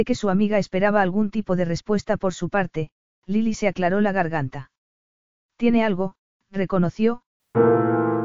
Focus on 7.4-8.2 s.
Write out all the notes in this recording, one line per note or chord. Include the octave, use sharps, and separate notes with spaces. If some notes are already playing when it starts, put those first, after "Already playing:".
A#2 E3 A3 A#3